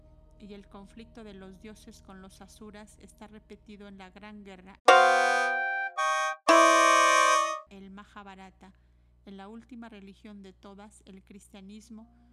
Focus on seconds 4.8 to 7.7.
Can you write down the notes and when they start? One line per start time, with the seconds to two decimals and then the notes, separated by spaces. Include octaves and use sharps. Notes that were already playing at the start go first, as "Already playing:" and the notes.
4.88 B3 F#4 C5 F5 G5
5.98 D#5 G5 C#6
6.49 E4 C5 D5 D#5 C#6 D6